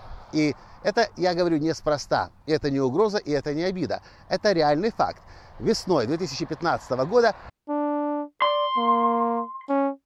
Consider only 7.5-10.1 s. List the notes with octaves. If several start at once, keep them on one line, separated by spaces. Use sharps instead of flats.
D4
D5 C6
A#3
C#4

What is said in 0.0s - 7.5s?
И это я говорю неспроста. Это не угроза, и это не обида. Это реальный факт. Весной 2015 года